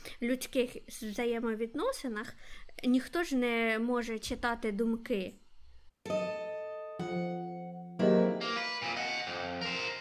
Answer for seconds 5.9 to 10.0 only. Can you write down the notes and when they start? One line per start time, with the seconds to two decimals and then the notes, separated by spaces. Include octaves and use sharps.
6.05 A4 D#5
6.99 F3 F#5
7.99 G#2 C3 D#3 F#3 A#3 E4 B4
8.41 A#3
8.57 B4
8.82 C2 A#2
8.97 D#5 F#5
9.27 F2
9.61 A#4 C5